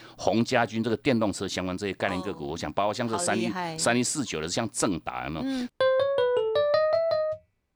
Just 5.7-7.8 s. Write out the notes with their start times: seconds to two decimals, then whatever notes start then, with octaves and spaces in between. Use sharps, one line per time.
5.81 C5
6.00 C#5
6.18 B4
6.37 A4
6.56 D5
6.74 D#5
6.93 E5
7.11 D#5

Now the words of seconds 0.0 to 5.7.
洪家军这个电动车相关这些概念个股，我想包括像这三一三一四九的像正达有没有？